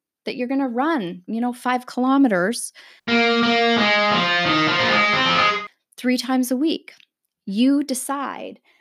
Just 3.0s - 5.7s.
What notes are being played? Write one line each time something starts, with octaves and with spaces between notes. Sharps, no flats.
A#3
A#3
G#3
F3
D#3
F3
A#3
G#3
C4
F3
G#3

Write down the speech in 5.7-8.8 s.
three times a week. You decide.